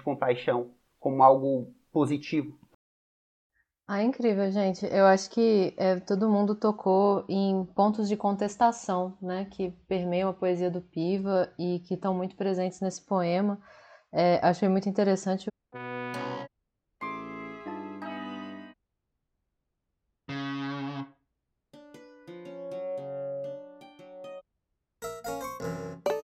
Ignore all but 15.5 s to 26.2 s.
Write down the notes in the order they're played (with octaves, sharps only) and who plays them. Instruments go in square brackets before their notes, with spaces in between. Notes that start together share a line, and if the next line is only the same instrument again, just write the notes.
[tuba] B2 [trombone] B3
[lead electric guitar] C2 [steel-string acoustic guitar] C#4
[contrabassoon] A1 [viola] G#4 E5 [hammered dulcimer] C6 D6
[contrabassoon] G2 [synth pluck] D#4 F4 A5
[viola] B3 B5 [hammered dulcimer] D#4 [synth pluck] E5 G#5
[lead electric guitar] C#3
[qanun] D4
B4
F3
C#4
F#3
C#3
D4
G5
F#3
D#5
[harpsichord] A#4 E5
C#4 A#4 F5
C5 C6 C#6
C2 F#2 E3
[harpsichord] D#4 [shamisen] A4 D5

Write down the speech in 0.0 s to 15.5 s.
compaixão como algo positivo. Ah, incrível, gente. Eu acho que é, todo mundo tocou em pontos de contestação, né, que permeiam a poesia do Piva e que estão muito presentes nesse poema. É, achei muito interessante